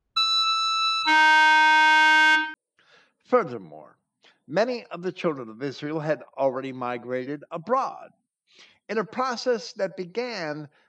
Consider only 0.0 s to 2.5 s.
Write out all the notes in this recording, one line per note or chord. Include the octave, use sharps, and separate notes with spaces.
E6
D#4